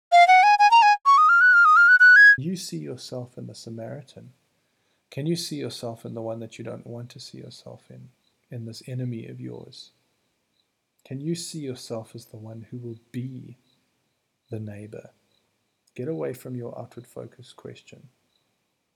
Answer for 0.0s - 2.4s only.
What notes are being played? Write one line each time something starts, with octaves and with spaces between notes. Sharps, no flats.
F5
F#5
G#5
G#5
A#5
G#5
C#6
D#6
F6
F#6
F6
D#6
F6
F#6
F#6
G#6